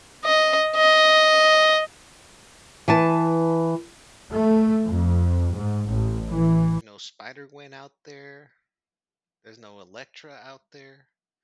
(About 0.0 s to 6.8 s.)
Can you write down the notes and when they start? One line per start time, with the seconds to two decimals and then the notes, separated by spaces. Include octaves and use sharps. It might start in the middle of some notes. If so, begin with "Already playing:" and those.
0.25 D#5
0.76 D#5
2.88 E3 B4 A5
4.33 A3
4.86 F2
5.53 G#2
5.88 A1
6.29 E3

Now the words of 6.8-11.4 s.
no Spider Gwen out there. There's no Elektra out there,